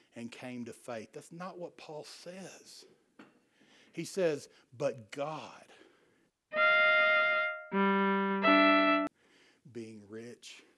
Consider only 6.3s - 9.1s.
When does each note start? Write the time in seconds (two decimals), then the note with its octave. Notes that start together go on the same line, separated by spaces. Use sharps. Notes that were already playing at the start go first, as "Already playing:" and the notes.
6.54 D#5 F5
7.73 G3
8.43 D4 E5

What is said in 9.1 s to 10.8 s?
being rich